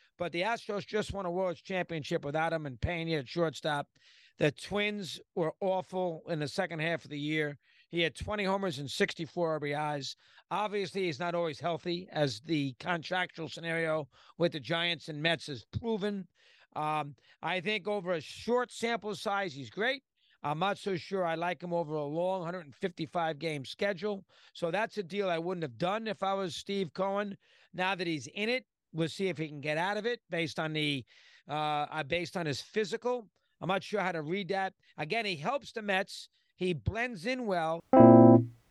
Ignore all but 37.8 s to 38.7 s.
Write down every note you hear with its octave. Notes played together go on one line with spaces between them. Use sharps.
A#2 C4 E4